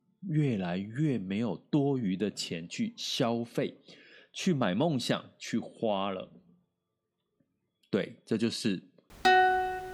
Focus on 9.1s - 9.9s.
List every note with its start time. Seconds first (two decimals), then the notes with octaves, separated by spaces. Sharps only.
9.25 F#4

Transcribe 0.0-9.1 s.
越来越没有多余的钱去消费、去买梦想、去花了。对，这就是